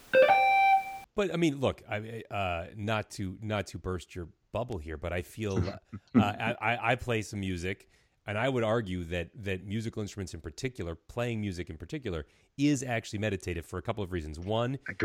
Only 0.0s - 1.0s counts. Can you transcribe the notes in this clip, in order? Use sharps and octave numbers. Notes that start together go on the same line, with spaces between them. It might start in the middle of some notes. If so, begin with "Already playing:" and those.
C5
D5
G5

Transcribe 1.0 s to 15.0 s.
But I mean, look, I uh, not to not to burst your bubble here, but I feel uh, I, I play some music, and I would argue that that musical instruments in particular, playing music in particular, is actually meditative for a couple of reasons. One,